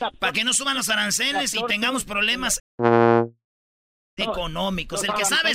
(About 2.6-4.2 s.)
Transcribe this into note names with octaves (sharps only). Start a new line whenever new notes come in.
A#2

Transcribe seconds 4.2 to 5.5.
no, económicos. El que sabe,